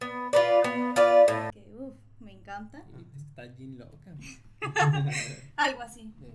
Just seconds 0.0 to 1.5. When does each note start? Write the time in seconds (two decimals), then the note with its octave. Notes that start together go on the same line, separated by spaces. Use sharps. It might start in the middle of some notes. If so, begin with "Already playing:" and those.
0.01 B3
0.33 F4 B4 D5
0.64 B3
0.96 F4 B4 D5
1.28 A2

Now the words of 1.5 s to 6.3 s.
que, uff, me encanta. Está bien loca. algo así,